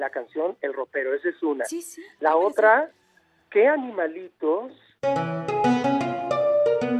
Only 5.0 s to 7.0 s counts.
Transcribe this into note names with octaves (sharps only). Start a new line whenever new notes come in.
C#4
E3
G#4
B3
C#4
F4
D5
A#4
B3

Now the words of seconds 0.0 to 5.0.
la canción El Ropero? Esa es una. Sí, sí, la otra, ¿qué animalitos